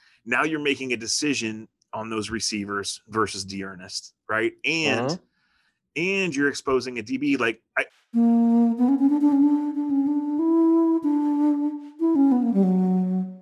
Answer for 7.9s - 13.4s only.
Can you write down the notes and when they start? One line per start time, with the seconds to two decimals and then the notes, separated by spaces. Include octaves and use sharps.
8.14 A#3
8.78 B3
8.88 C#4
8.99 C#4
9.10 D4
9.21 D4
9.32 C#4
9.43 D4
9.75 D4
9.90 C#4
10.07 D4
10.39 E4
11.03 D4
12.00 E4
12.16 C#4
12.32 B3
12.43 A#3
12.54 G3
12.63 F#3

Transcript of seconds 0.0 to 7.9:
Now you're making a decision on those receivers versus D'Ernest, right? And Uh-huh. and you're exposing a DB. Like I,